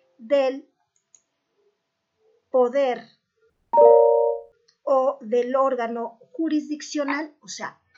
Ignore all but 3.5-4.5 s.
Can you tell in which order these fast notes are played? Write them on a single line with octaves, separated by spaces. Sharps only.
A#5 D5 A#4 F5 C#5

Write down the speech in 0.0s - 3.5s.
del poder